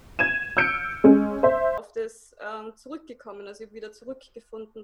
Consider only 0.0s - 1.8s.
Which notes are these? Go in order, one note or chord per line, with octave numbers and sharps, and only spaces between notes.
G#6 D#7 E7
E6 F6 G6 C#7 D7
G#3 C#4
C5 E5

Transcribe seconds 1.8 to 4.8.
auf das ähm, zurückgekommen. Also ich habe wieder zurückgefunden